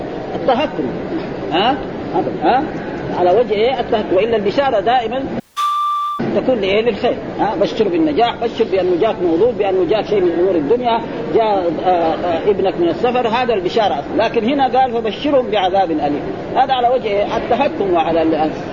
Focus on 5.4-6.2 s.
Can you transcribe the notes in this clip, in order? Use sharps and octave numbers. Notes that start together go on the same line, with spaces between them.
D6